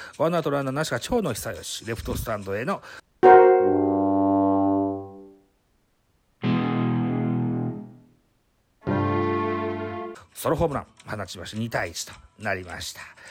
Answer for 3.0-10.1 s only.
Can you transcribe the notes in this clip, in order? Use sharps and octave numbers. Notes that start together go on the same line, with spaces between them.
F#4 A#4 C5
G2
B2 E3 G#3
G2 C3 G3 A3 F4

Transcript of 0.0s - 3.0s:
ワンアウトランナーなしが蝶野久義、レフトスタンドへの